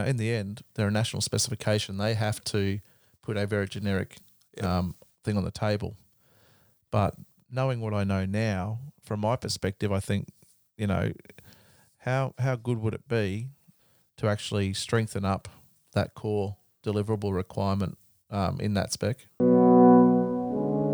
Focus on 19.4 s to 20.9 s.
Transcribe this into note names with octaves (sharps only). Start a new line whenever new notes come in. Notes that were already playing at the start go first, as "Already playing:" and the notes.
Already playing: B2 F#3 B3 F#4
D3 G#3 C#4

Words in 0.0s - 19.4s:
in the end they're a national specification. They have to put a very generic um, thing on the table. But knowing what I know now, from my perspective, I think you know how how good would it be to actually strengthen up that core deliverable requirement um, in NatSpec